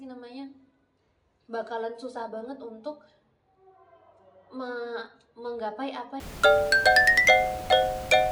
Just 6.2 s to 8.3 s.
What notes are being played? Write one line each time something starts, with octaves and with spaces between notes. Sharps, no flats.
A4 D5 G5 F6
G6
C5 D#5 F#5 G6
A6
A#6
B6
C5 D#5 F#5 C7
C5 D#5 F#5
C5 D#5 F#5 D7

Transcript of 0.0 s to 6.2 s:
namanya bakalan susah banget untuk me- menggapai apa